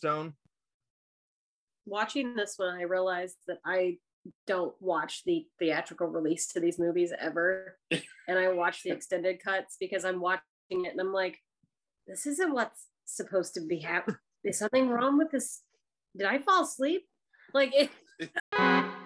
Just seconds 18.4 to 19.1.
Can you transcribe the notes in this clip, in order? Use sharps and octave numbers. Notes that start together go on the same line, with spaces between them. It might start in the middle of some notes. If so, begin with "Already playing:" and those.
F#3 C4 G#4 B4